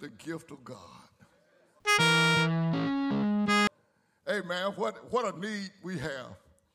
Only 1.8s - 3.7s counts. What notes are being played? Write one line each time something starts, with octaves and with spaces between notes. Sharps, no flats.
G#4
E3 A#4
E3
C#4
G#3
G#3 G#4